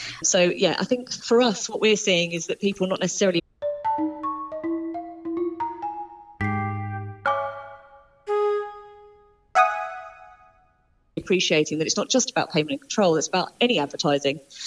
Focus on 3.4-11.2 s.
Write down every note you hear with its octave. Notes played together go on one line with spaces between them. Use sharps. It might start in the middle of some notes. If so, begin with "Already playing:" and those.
D5
A5
D#4
C#6
D#5
E4
F5
E4
F4
A#5
G#5
G#2 G4 B6 C7
C#5 E5 G#5 C#6 D6 F6
G#4
E5 F#5 G#5 D#6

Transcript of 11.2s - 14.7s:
appreciating that it's not just about payment and control, it's about any advertising.